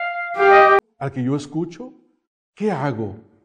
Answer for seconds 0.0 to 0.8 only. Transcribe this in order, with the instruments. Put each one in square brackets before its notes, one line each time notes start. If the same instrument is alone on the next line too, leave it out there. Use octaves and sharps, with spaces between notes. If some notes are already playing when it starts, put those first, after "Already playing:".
Already playing: [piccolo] F5
[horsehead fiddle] G4 [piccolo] F5
[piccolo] D#5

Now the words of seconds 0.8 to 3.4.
al que yo escucho. ¿Qué hago?